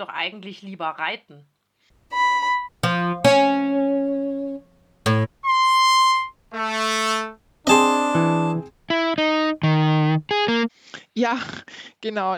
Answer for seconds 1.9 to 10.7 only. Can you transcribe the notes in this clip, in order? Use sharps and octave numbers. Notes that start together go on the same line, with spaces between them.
B5
F3
C#4
A2
C6
A3
C4 D4 G#4 D#5 A5 C6
E3
E4
D#4
D#3
G#4
A#3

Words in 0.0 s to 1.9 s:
doch eigentlich lieber reiten.